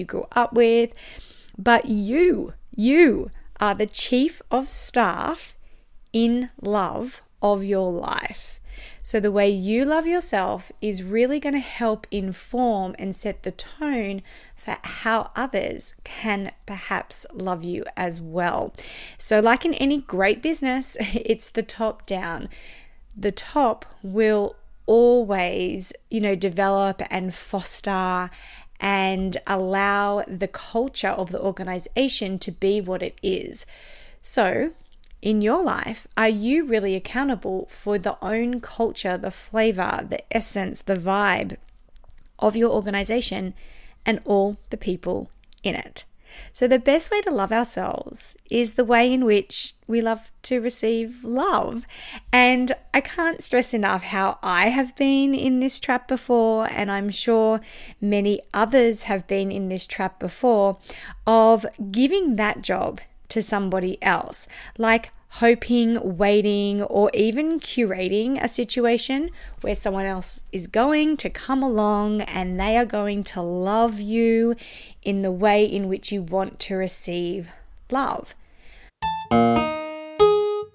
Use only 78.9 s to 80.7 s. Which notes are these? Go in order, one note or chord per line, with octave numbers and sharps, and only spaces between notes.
A5
A#2
D#4
G#4